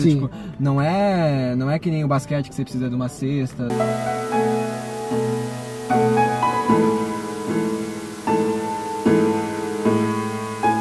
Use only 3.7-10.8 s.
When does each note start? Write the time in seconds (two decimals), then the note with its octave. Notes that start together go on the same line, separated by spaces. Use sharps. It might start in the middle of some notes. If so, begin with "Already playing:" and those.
Already playing: B2 A3 F#4
3.80 E5
4.06 F#5
4.32 B2 A3 G#5
5.11 B2 A3
5.90 B2 A3 F#5
6.17 G#5
6.42 B5
6.68 G#2 E3 A3
7.48 G#2 E3 A3
8.27 G#2 E3 A3 A5
9.05 G#2 E3 A3
9.85 A2 G#3
10.63 A2 G#5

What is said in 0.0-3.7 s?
Sim. Tipo, não é, não é que nem o basquete que você precisa de uma cesta,